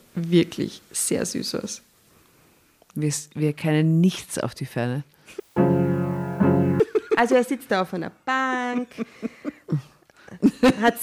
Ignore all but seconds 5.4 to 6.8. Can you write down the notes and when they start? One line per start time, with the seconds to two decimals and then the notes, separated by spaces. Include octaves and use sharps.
5.56 F#2 C#3 F3
6.40 F#2 C#3 F3